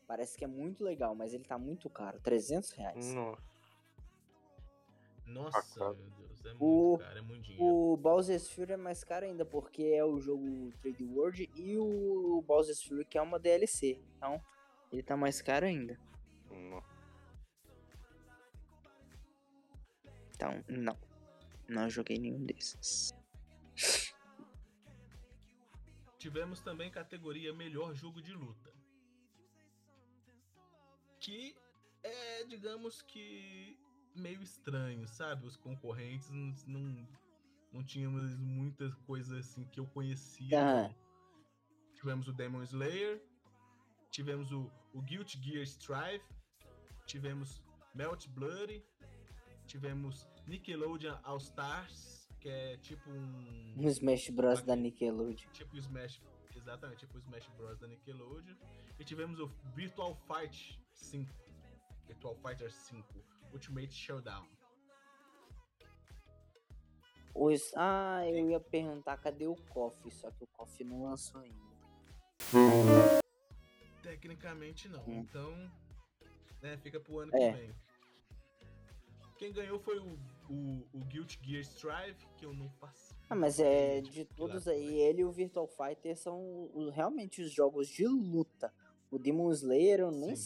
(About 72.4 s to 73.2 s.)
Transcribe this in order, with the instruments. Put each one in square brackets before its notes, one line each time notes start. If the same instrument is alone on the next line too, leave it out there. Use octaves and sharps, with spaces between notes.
[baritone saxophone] B2
A#2
A2
[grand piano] D4
C#4 D#4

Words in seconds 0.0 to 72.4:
Parece que é muito legal, mas ele tá muito caro. 300 reais. Nossa. Nossa, tá meu Deus, é muito o, caro, é muito dinheiro. O Bowser's Fury é mais caro ainda, porque é o jogo Trade World e o Bowser's Fury que é uma DLC. Então, ele tá mais caro ainda. Não. Então, não. Não joguei nenhum desses. Tivemos também categoria melhor jogo de luta. Que é, digamos que meio estranho, sabe? Os concorrentes não, não, não tínhamos muitas coisas assim que eu conhecia. Não. Tivemos o Demon Slayer, tivemos o, o Guilty Gear Strive, tivemos Melt Blood, tivemos Nickelodeon All Stars, que é tipo um Um Smash Bros da Nickelodeon. tipo Smash, exatamente, tipo Smash Bros da Nickelodeon. E tivemos o Virtual Fight 5, Virtual Fighter 5, Ultimate Showdown. Os... Ah, eu ia perguntar cadê o KOF, só que o KOF não lançou ainda.